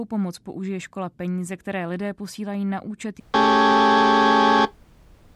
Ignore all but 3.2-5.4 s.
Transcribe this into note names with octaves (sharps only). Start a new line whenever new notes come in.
A3 C#4 G4 G#4